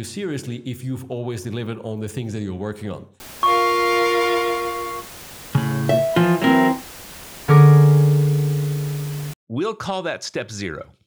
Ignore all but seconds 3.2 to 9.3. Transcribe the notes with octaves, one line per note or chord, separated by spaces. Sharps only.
F4 A#4 F5 C#6
A2 C#3
E5
E3 F3 F4
E3 F#3 C4 E4 A#4
D3 C#4 G#4 A#4 D6 A#6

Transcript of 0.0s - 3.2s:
seriously if you've always delivered on the things that you're working on.